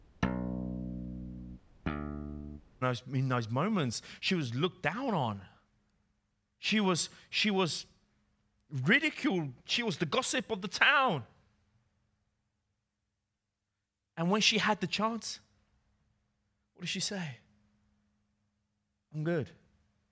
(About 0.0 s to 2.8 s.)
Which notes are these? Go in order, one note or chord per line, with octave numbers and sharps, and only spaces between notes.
B1
D2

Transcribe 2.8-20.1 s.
those, in those moments, she was looked down on. She was, she was ridiculed. She was the gossip of the town. And when she had the chance, what did she say? I'm good.